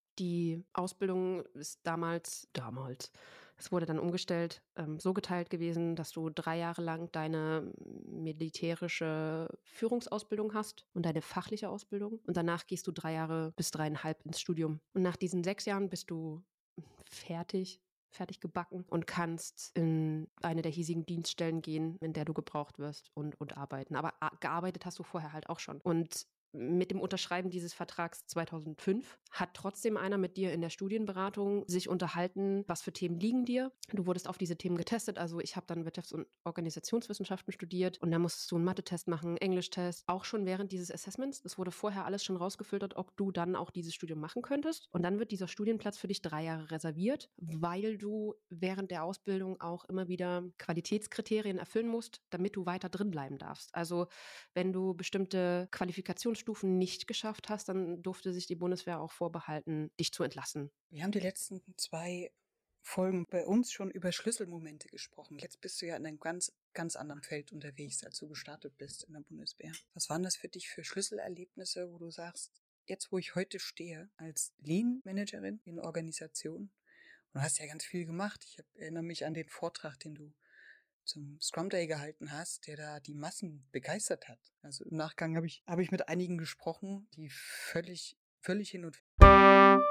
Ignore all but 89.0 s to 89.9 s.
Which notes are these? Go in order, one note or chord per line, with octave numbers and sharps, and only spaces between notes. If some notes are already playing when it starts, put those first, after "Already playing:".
G3 C4 D5